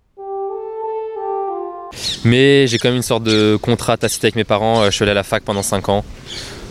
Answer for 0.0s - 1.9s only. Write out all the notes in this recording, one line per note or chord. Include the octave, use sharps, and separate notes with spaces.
G4
A4
A4
G4
F4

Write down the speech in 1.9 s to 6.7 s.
Mais j'ai quand même une sorte de contrat tacite avec mes parents. Je suis allé à la fac pendant 5 ans.